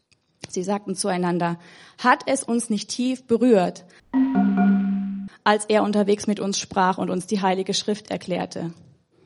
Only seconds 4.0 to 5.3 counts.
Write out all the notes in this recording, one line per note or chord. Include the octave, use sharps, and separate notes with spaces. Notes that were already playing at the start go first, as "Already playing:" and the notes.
C4
G3
G3